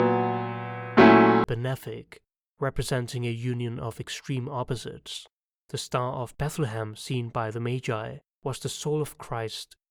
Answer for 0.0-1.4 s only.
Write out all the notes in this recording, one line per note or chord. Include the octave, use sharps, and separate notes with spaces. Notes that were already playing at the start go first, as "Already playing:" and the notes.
Already playing: A#2 F#3 B3
A#2 F#3 A3 C#4 E4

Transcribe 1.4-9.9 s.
benefic, representing a union of extreme opposites. The star of Bethlehem, seen by the Magi, was the soul of Christ